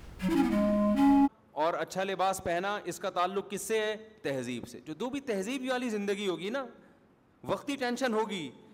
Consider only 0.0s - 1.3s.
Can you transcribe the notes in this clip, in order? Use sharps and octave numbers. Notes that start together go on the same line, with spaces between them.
F#3
E4
C#4
B3
G#3
C#4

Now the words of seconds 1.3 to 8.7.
اور اچھا لباس پہنا اس کا تعلق کس سے ہے تہذیب سے جو دو بھی تہذیب والی زندگی ہوگی نا وقتی ٹینشن ہوگی